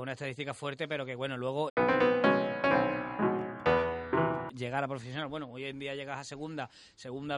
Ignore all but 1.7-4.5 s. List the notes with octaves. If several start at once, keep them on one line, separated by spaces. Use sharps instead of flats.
B1 B3
C4
B3
B2 G#3 C#4
C#4
B1 C4
B2 G#3
E2 B3
C3 E3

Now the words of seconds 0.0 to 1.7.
una estadística fuerte, pero que bueno, luego